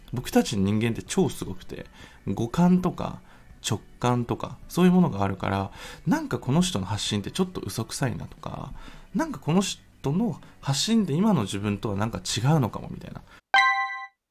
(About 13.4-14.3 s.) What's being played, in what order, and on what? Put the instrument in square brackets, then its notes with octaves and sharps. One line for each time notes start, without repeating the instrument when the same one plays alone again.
[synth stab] G5 C6 B6